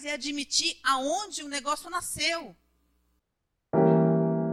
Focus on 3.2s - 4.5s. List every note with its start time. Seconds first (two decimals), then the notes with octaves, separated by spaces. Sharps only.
3.73 E3 G3 A#3 C#4 G4